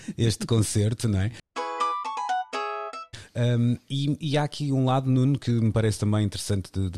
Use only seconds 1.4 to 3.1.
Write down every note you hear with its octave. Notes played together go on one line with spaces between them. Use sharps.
E4 G#4 B4 C#6
B5 D6
A5 C#6
G#5 B5
F#5
G#4 C#5 E5
E5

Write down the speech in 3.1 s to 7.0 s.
Um, e, e, há aqui um lado, Nuno, que me parece também interessante de, de